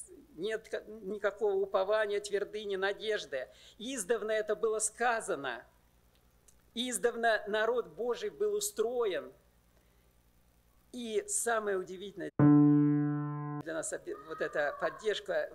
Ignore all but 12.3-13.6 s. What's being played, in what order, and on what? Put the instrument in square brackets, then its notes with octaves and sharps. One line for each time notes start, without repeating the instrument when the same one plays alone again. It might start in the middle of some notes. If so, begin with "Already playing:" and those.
[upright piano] D3